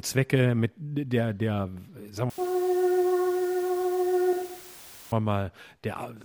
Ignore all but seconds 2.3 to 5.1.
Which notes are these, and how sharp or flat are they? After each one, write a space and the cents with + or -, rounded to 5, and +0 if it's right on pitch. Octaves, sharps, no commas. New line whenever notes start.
F#4 -35